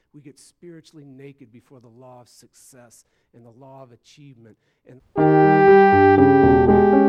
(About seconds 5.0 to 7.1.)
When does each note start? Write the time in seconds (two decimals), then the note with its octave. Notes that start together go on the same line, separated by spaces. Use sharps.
5.17 D#3 G4
5.43 G3
5.67 G3
5.92 G2
6.18 C#3 G4
6.43 E1
6.67 G#3 G4
6.92 C#4